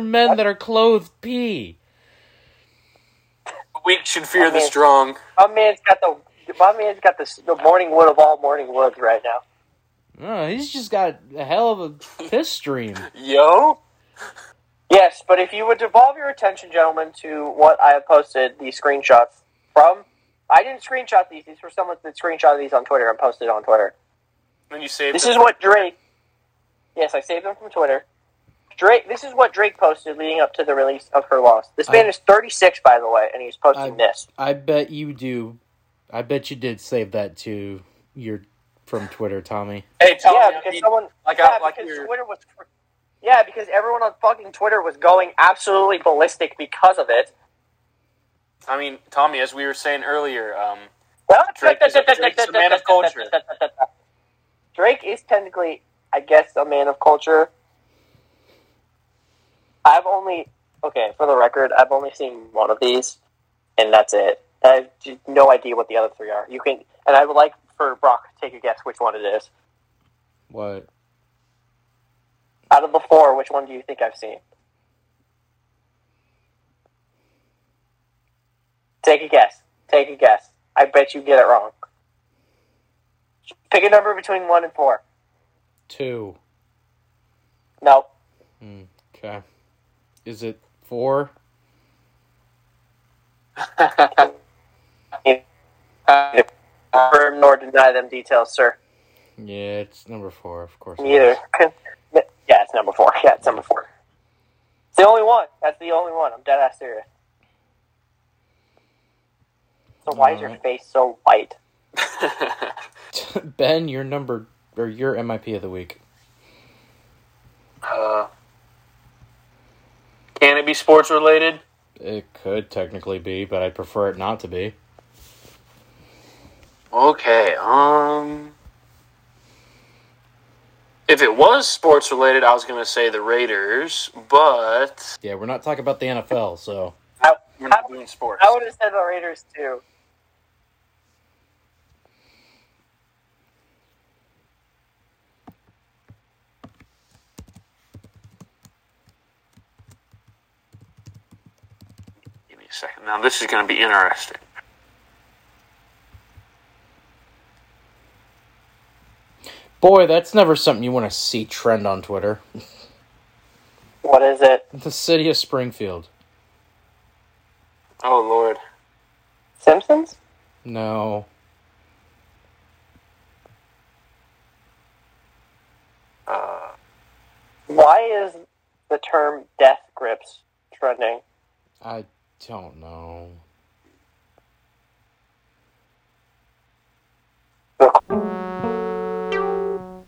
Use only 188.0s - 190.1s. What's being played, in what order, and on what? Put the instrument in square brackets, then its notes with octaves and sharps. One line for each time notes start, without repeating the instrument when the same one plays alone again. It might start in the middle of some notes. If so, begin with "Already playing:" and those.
[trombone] F#3 [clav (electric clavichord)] G#3 A3 G4
[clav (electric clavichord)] A#3 [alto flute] A4
[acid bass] G4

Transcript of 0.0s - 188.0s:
men that are clothed pee. The weak should fear the strong. my man's got the. My man's got the the morning wood of all morning woods right now. Oh, he's just got a hell of a piss stream. Yo. Yes, but if you would devolve your attention, gentlemen, to what I have posted, these screenshots from. I didn't screenshot these. These were someone that screenshot these on Twitter and posted on Twitter. Then you save. This them. is what Drake. Yes, I saved them from Twitter. Drake. This is what Drake posted leading up to the release of Her Loss. This man I- is 36, by the way, and he's posting I- this. I bet you do. I bet you did save that to your from Twitter, Tommy. Hey, tell yeah, because mean, someone. like yeah, I- like because your- Twitter was. Yeah, because everyone on fucking Twitter was going absolutely ballistic because of it. I mean, Tommy, as we were saying earlier, um, Well, Drake is a- Drake's a man of culture. Drake is technically, I guess, a man of culture. I've only, okay, for the record, I've only seen one of these, and that's it. I have no idea what the other three are. You can, and I would like for Brock to take a guess which one it is. What? Out of the four, which one do you think I've seen? Take a guess. Take a guess. I bet you get it wrong. Pick a number between one and four. Two. No. Okay. Is it four? Confirm nor deny them details, sir. Yeah, it's number four, of course. Neither. is. Yeah, it's number four. Yeah, it's number four. It's the only one. That's the only one. I'm dead ass serious. So why is your Alright. face so white? ben, your number or your MIP of the week. uh, can it be sports related? It could technically be, but I'd prefer it not to be. Okay. Um, If it was sports related, I was going to say the Raiders, but Yeah, we're not talking about the NFL, so I, we're not doing sports. I would have said the Raiders too. Give me a second. Now this is going to be interesting. Boy, that's never something you want to see trend on Twitter. What is it? The city of Springfield. Oh Lord. Simpsons? No. Uh, Why is the term death grips trending? I don't know. Of